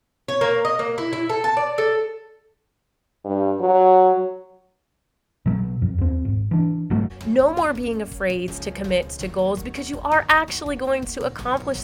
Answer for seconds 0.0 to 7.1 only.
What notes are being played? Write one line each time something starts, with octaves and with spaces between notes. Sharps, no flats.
C#5
A#3
D#5
A#3
E4
E4
A4
A5
D5
A4
G2
F#3
B2 F#3
F2
D#2 C4
G#1
E3 D4
G#1 F#3 A3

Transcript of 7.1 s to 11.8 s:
No more being afraid to commit to goals because you are actually going to accomplish